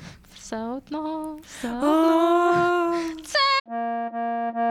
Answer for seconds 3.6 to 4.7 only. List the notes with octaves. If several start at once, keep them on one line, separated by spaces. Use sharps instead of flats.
A#3
A#3
A#3